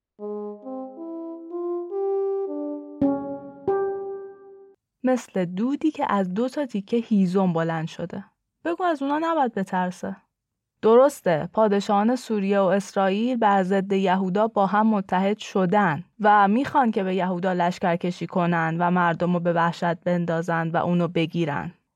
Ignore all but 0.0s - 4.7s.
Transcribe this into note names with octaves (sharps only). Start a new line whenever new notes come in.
G#3
C4
E4
F4
G4
D4
C#4
G4